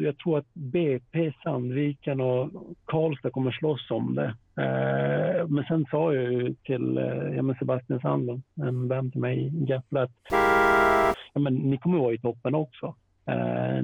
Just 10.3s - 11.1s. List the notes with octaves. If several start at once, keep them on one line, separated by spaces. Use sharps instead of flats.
G#3 E4 G4 A#4 E5 F5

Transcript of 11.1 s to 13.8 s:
ja, men, ni kommer vara i toppen också. Eh,